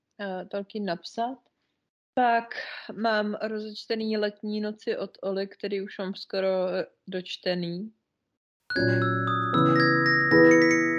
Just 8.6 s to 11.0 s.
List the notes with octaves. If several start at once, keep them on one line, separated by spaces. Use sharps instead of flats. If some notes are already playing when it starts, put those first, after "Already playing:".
F#6
A#2 F#3 C#4 G#6
E6
D#6
C#3 E3 B3 E6
A#6
G#6
A#6
E3 B3 E4 G#4 B4 A#6
C#7
B6
C#7